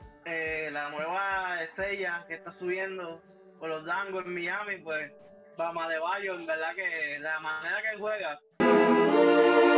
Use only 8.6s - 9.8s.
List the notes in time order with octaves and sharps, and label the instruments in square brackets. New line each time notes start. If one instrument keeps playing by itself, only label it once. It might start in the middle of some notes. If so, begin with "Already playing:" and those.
Already playing: [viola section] F3 G#3 B3 E4 G#4
D4 F4 A#4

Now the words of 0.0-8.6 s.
Eh, la nueva estrella que está subiendo por los Dangos en Miami, pues Bama de Bayo, en verdad que la manera que juega,